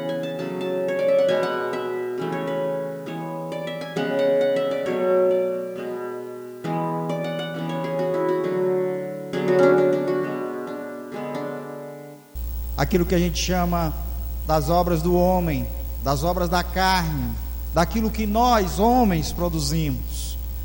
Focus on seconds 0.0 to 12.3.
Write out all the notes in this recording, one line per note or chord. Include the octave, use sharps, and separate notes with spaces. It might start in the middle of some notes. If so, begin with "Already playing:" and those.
Already playing: C#3 E3 B3 F#5
G#5
A5
C#3 F#3 A3 A5
A5
C#5
D5
E5
F#5
B2 G#3 B3 G#5
F#5
E5
C#3 E3 A3
C#5
B4
E3 G#3 B3 C#5
D5
E5
G#5
C#3 G#3 B3 F#5
F#5
F#5
E5
D5
B2 F#3 A3 C#5
D5
B2 G#3 B3
E3 G#3 B3
D5
F#5
F#5
C#3 E3 B3
C#5
G#4
F#4
E4
F#4
D3 F#3 A3
D3 F#3 B3 G#4
F#4
C#4 D4
D4
D4
F#4
B2 G#3 B3
D4
D3 G#3 B3
D4